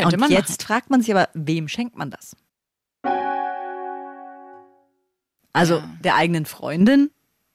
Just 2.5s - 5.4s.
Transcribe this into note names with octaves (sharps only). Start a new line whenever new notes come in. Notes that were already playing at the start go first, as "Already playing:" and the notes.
C#4 F#4 G5 G#5